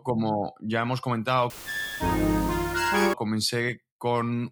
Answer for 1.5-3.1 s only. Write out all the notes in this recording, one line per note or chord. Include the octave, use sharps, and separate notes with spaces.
G#6 A6
G#1 F2 D#4
F4
A#5 F6 F#6 G#6 C7 E7
G3 F4 G#4 C#6 G#6 D7